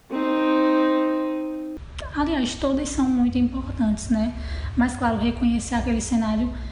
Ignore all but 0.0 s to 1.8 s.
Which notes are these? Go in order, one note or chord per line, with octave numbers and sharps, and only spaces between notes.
C4 D#4